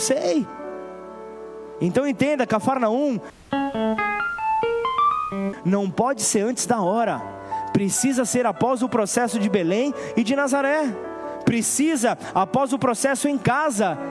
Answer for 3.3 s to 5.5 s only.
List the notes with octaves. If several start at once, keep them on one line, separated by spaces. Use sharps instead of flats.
C#4
A3
G#4
F6
A5
A#4
C6
D6
D#6
G3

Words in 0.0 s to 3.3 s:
sei. Então entenda, Cafarnaum